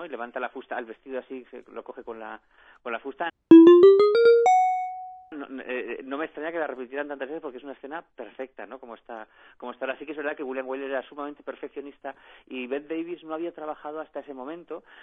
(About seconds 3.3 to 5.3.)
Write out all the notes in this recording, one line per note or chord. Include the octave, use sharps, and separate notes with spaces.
E4
F4
G4
G#4
A#4
A#4
F#5